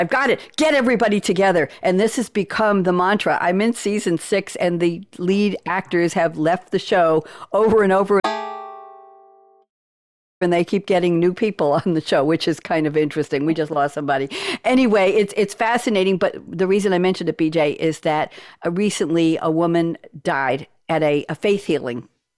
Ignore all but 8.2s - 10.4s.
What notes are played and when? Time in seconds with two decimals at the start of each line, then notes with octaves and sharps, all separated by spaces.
8.24 A3 G4 G#4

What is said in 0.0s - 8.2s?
I've got it. Get everybody together. And this has become the mantra. I'm in season six, and the lead actors have left the show over and over,